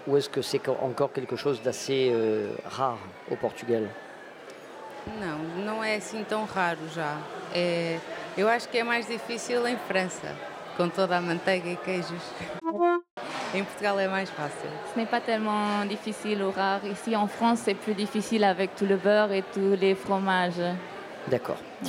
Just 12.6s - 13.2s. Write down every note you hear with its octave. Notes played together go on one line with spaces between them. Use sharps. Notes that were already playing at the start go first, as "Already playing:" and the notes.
E4
G#3
F4